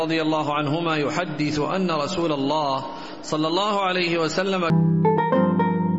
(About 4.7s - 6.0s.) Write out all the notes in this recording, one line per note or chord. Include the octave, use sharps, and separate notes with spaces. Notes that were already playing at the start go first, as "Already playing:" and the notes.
Already playing: G2 E3 G3
A4
A#4
G2 F3 A3 C4 C5
A#4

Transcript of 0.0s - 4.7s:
رضي الله عنهما يحدث أن رسول الله صلى الله عليه وسلم